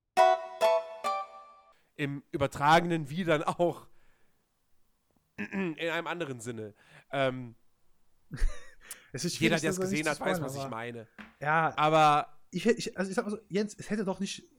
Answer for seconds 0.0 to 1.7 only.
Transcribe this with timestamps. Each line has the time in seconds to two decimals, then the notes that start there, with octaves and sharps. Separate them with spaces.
0.17 F#4 B4 E5 B5
0.61 B4 E5 A5 C#6
1.04 D5 G5 D6